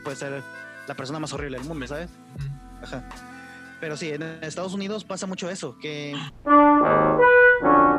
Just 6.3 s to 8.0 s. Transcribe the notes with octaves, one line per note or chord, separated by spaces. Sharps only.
D4
G#1 D#2
B4
F2 D3 F#3 C#4